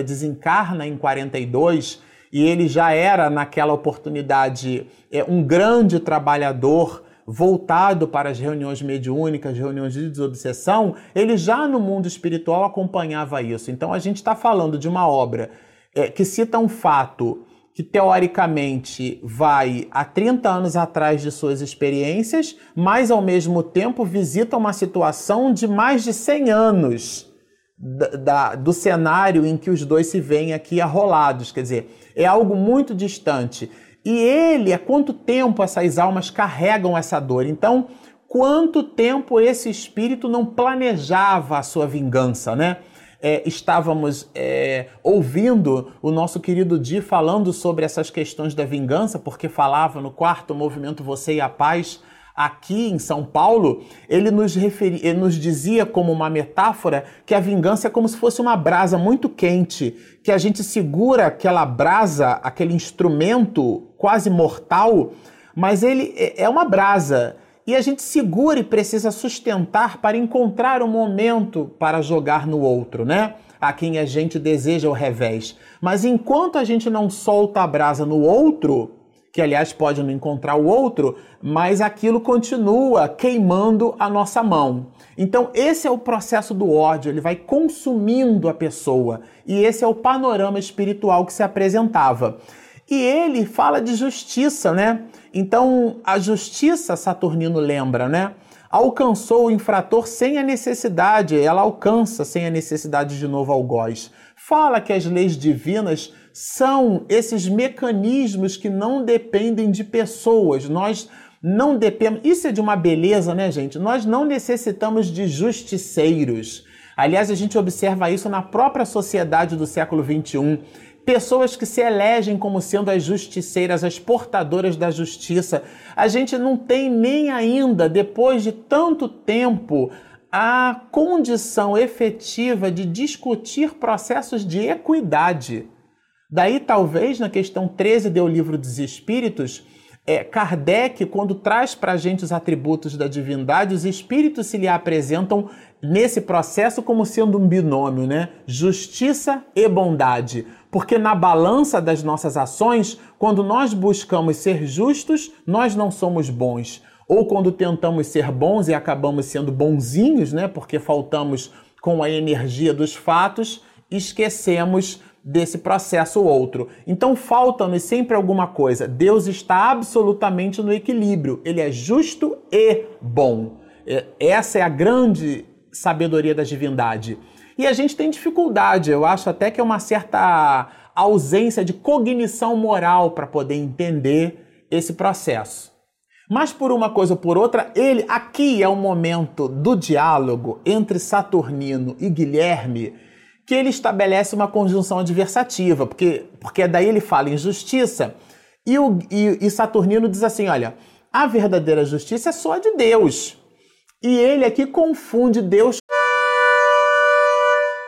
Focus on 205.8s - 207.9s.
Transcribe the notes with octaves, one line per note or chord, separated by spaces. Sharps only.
B4 D5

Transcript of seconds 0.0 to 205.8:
desencarna em 42 e ele já era naquela oportunidade é, um grande trabalhador voltado para as reuniões mediúnicas, reuniões de desobsessão, ele já no mundo espiritual acompanhava isso. Então a gente está falando de uma obra é, que cita um fato que teoricamente vai há 30 anos atrás de suas experiências, mas ao mesmo tempo visita uma situação de mais de 100 anos da, da, do cenário em que os dois se veem aqui arrolados. Quer dizer, é algo muito distante. E ele, há quanto tempo essas almas carregam essa dor? Então, quanto tempo esse espírito não planejava a sua vingança, né? É, estávamos é, ouvindo o nosso querido Di falando sobre essas questões da vingança, porque falava no quarto movimento Você e a Paz, aqui em São Paulo, ele nos, referi, ele nos dizia como uma metáfora que a vingança é como se fosse uma brasa muito quente, que a gente segura aquela brasa, aquele instrumento quase mortal, mas ele é, é uma brasa. E a gente segura e precisa sustentar para encontrar um momento para jogar no outro, né? A quem a gente deseja o revés. Mas enquanto a gente não solta a brasa no outro, que aliás pode não encontrar o outro, mas aquilo continua queimando a nossa mão. Então, esse é o processo do ódio, ele vai consumindo a pessoa, e esse é o panorama espiritual que se apresentava. E ele fala de justiça, né? Então, a justiça, Saturnino lembra, né? Alcançou o infrator sem a necessidade, ela alcança sem a necessidade de novo algoz. Fala que as leis divinas são esses mecanismos que não dependem de pessoas. Nós não dependemos. Isso é de uma beleza, né, gente? Nós não necessitamos de justiceiros. Aliás, a gente observa isso na própria sociedade do século XXI. Pessoas que se elegem como sendo as justiceiras, as portadoras da justiça. A gente não tem nem ainda, depois de tanto tempo, a condição efetiva de discutir processos de equidade. Daí, talvez, na questão 13 do Livro dos Espíritos, É, Kardec, quando traz para a gente os atributos da divindade, os espíritos se lhe apresentam nesse processo como sendo um binômio, né? Justiça e bondade. Porque na balança das nossas ações, quando nós buscamos ser justos, nós não somos bons. Ou quando tentamos ser bons e acabamos sendo bonzinhos, né? Porque faltamos com a energia dos fatos, esquecemos desse processo ou outro. Então falta-nos sempre alguma coisa. Deus está absolutamente no equilíbrio. Ele é justo e bom. É, essa é a grande sabedoria da divindade. E a gente tem dificuldade, eu acho até que é uma certa ausência de cognição moral para poder entender esse processo. Mas por uma coisa ou por outra, ele aqui é o momento do diálogo entre Saturnino e Guilherme que ele estabelece uma conjunção adversativa, porque, porque daí ele fala em justiça, e, o, e, e Saturnino diz assim: olha, a verdadeira justiça é só de Deus. E ele aqui confunde Deus